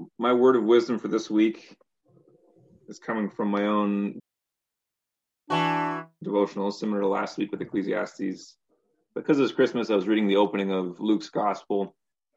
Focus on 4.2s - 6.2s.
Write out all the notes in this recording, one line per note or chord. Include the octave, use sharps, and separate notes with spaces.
E3 D4 F#4